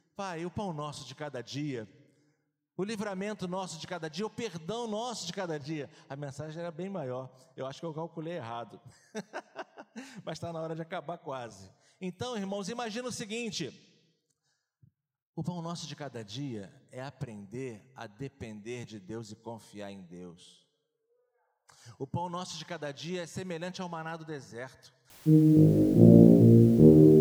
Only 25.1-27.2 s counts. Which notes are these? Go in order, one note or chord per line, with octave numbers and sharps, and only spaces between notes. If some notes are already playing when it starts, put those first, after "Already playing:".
D#3
G#1
A#1
A#2
D#2